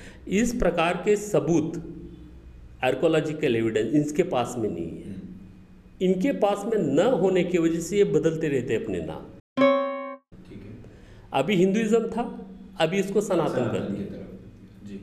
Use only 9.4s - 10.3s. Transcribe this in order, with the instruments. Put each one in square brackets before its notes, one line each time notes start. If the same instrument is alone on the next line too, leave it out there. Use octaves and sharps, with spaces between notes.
[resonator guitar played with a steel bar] C4 C#5